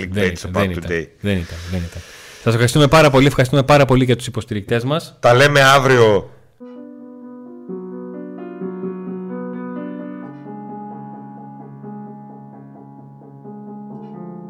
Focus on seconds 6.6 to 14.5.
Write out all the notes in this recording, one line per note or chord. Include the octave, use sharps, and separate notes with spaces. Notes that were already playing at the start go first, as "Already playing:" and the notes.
Already playing: B3
D4
B3
B3
F4
F#3
B3
D4
F4
F#3
F#3
F#3
B3
B3
D4
D4
C#3
G#3
G#3
C#3
C#3
C#3
C#3
G#3
G#3
C#3
C#3
C#3
C#3
C#3
G#3
G#3
D2
F3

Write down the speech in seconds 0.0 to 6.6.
clickbait Δεν στο ήταν, Pub δεν ήταν, Today. Δεν ήταν. Δεν ήταν. Σας ευχαριστούμε πάρα πολύ. Ευχαριστούμε πάρα πολύ για τους υποστηρικτές μας. Τα λέμε αύριο